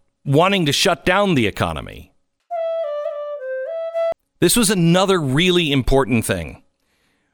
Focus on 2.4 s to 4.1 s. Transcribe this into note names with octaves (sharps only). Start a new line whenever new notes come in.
F5
E5
D5
E5
D5
C5
E5
E5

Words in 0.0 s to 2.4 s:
wanting to shut down the economy.